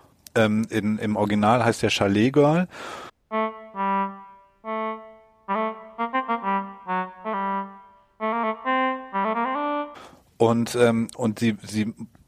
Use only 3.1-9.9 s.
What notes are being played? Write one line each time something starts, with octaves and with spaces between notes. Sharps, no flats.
A3
G3
A3
G3
A3
A#3
C4
A#3
G3
F#3
A3
G3
A3
A#3
A3
C4
G3
A3
A#3
C4
D4